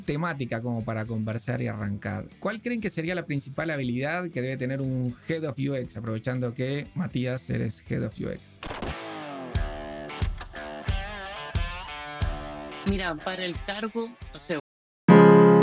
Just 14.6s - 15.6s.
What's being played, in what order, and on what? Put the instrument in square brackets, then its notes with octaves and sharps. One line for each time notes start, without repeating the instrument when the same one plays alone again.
[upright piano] C#3 F3 G#3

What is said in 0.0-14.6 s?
temática como para conversar y arrancar. ¿Cuál creen que sería la principal habilidad que debe tener un Head of UX? Aprovechando que Matías eres Head of UX. Mira, para el cargo, o sea,